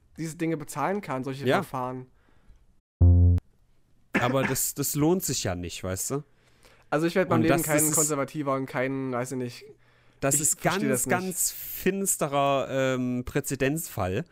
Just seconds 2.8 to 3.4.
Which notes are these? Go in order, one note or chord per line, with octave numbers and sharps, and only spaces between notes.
F2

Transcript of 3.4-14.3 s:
Aber das, das lohnt sich ja nicht, weißt du? Also ich werde beim Leben kein Konservativer und kein, weiß ich nicht. Das ich ist ganz, das ganz finsterer ähm, Präzedenzfall.